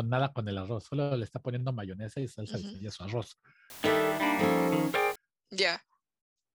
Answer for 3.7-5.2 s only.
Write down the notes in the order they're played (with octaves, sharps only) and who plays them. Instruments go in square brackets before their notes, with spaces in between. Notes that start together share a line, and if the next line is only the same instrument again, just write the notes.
[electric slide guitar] D#3 G3 D4 [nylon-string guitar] D#4 E5 [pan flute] A4
[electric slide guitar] G3 A#3 [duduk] D4 [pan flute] B5
[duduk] F3 [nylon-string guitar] C#4 D#4 [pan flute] A4
[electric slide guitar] D#3
[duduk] G#4 [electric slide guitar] A#4 C5 D5 [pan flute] G5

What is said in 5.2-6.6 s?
Ya.